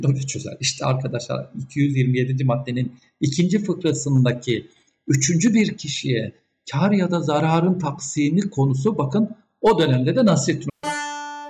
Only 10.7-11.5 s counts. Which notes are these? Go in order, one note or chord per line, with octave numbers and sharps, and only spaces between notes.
D4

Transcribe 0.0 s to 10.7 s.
Hoca çözer. İşte arkadaşlar 227. maddenin ikinci fıkrasındaki üçüncü bir kişiye kar ya da zararın taksimi konusu bakın o dönemde de Nasrettin